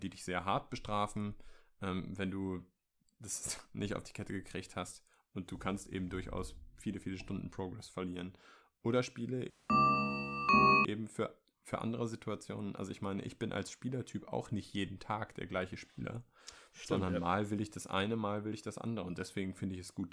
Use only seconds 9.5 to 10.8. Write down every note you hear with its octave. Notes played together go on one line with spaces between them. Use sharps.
C#2 D6
C#2 G3 C#6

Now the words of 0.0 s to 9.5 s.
die dich sehr hart bestrafen, ähm, wenn du das nicht auf die Kette gekriegt hast und du kannst eben durchaus viele, viele Stunden Progress verlieren. Oder Spiele